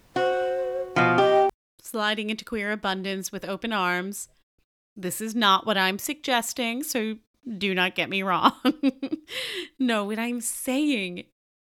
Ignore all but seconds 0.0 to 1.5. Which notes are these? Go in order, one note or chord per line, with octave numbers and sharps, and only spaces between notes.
F#4 C5
B2 F3 F#5
G4 D#5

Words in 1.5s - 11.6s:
sliding into queer abundance with open arms, this is not what I'm suggesting, so do not get me wrong. no, what I'm saying